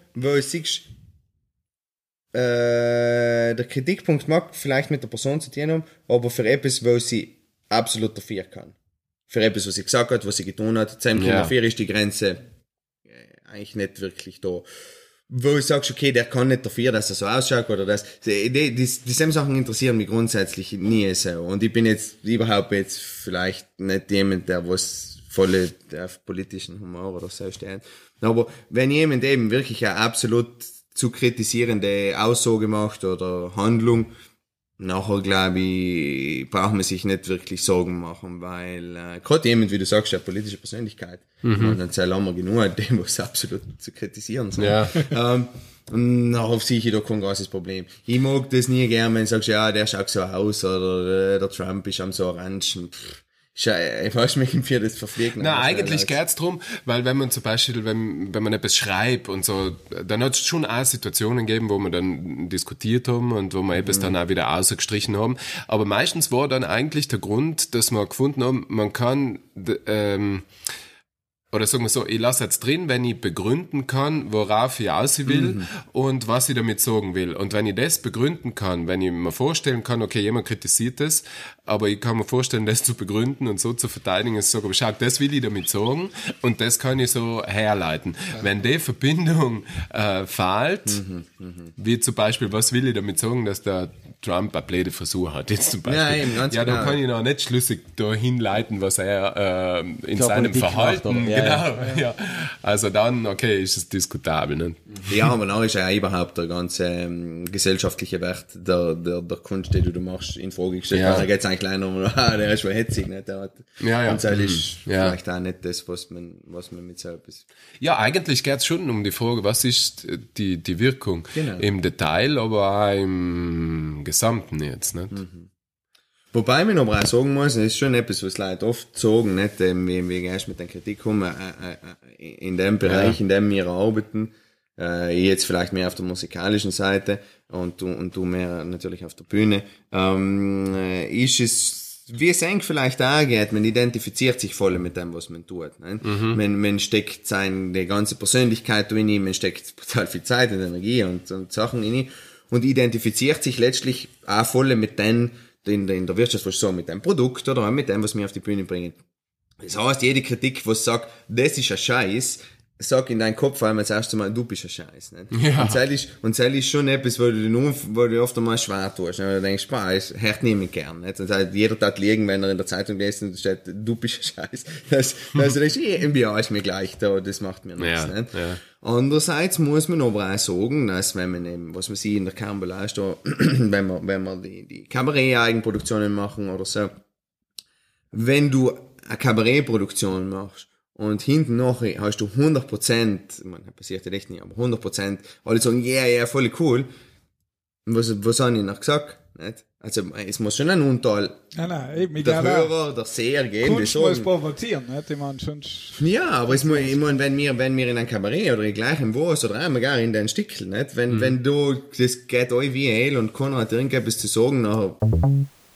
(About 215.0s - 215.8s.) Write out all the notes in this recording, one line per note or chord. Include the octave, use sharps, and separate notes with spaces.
A2
E2
C#3